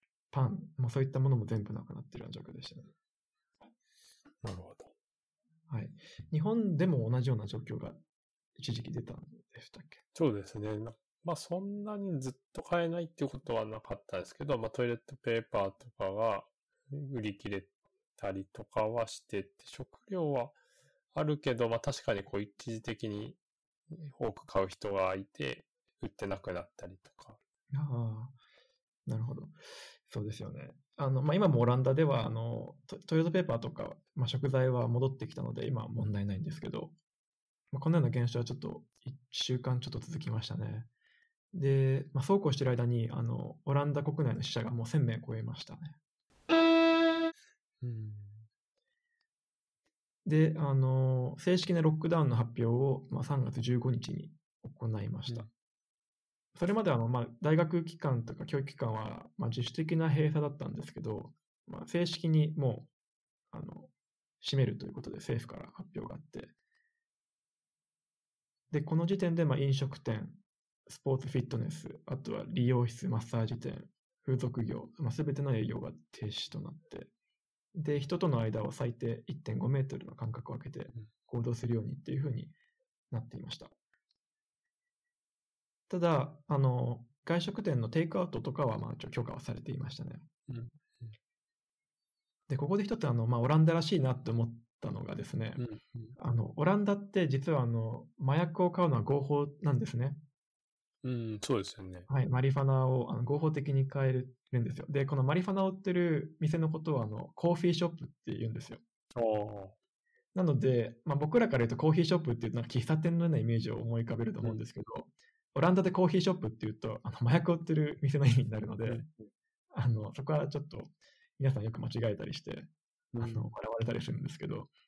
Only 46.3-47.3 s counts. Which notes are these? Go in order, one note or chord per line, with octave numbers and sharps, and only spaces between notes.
E4